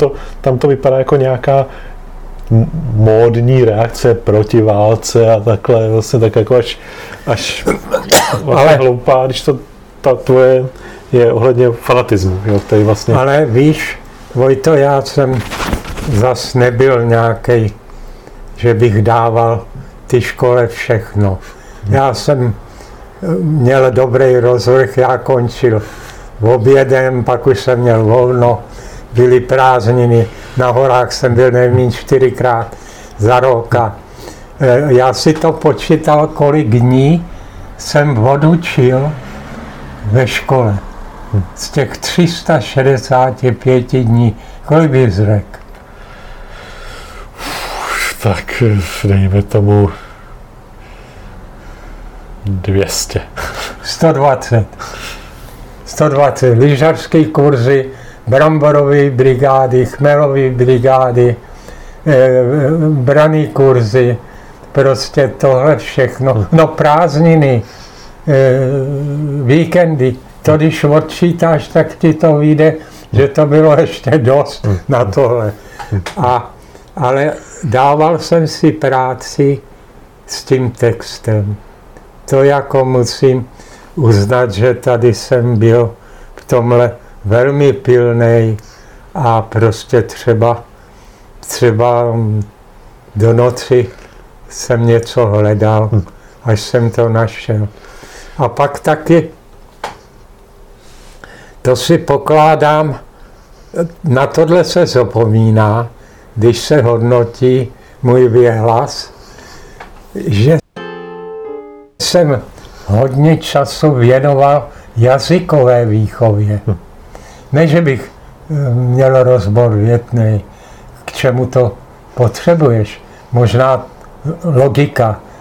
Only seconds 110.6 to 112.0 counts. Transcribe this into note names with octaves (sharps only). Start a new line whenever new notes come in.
F3 C4 G#4 A4
D4 G#4